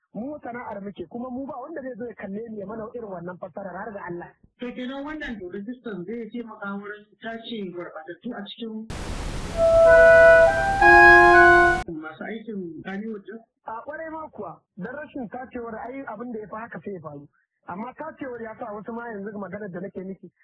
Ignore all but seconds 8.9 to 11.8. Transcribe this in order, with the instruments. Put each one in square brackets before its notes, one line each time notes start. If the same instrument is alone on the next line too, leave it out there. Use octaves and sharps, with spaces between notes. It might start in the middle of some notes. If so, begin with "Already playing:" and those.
[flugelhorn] E5
[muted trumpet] B4
[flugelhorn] G5
[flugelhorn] F4 [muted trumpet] G#5
[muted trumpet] F#5